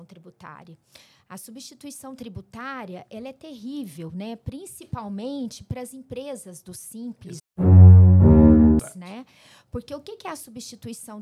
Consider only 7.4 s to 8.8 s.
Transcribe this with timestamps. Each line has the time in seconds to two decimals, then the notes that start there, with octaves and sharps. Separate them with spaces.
7.58 F#2
8.21 D#2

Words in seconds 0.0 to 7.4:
tributária. A substituição tributária, ela é terrível, né? Principalmente para as empresas do simples,